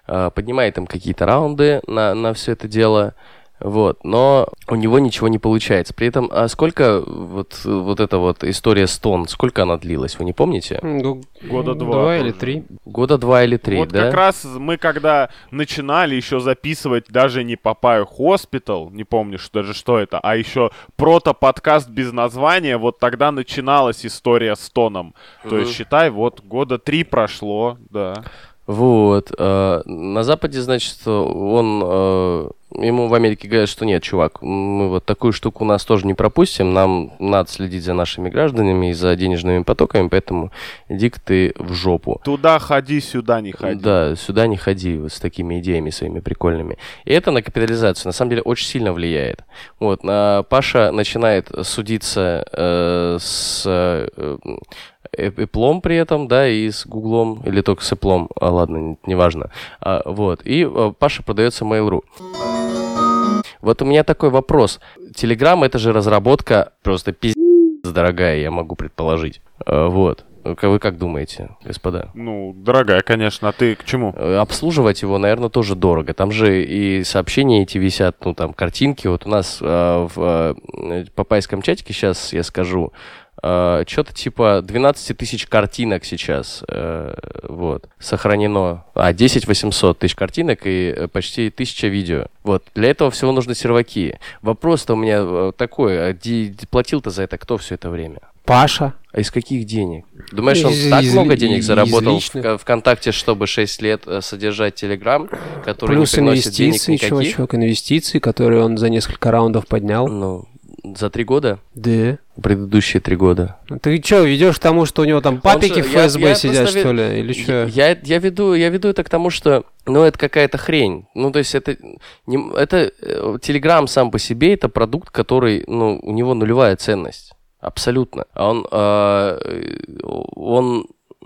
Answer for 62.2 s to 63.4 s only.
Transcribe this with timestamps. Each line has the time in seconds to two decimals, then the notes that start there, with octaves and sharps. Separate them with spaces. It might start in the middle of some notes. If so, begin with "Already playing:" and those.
Already playing: F#3
62.34 E4
62.40 A#2
62.54 F#4
62.68 F#3
62.75 C#4
62.96 A#2 D#4
63.23 G#3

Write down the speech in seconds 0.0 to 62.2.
Э, поднимает им какие-то раунды на, на все это дело. Вот, но у него ничего не получается. При этом, а сколько вот, вот эта вот история с Тон, сколько она длилась, вы не помните? Ну, Года два Два или три. Года два или три, вот да? как раз мы когда начинали еще записывать даже не Папаю Хоспитал, не помню что, даже что это, а еще прото-подкаст без названия, вот тогда начиналась история с Тоном. То есть, считай, вот года три прошло, да. Вот. э, на Западе, значит, он... э, ему в Америке говорят, что нет, чувак, мы вот такую штуку у нас тоже не пропустим, нам надо следить за нашими гражданами и за денежными потоками, поэтому иди-ка ты в жопу. Туда ходи, сюда не ходи. Да, сюда не ходи вот с такими идеями своими прикольными. И это на капитализацию, на самом деле, очень сильно влияет. Вот, на- Паша начинает судиться э, с э, э, Apple при этом, да, и с Гуглом, или только с Apple, а, ладно, неважно. А, вот, и э, Паша продается Mail.ru.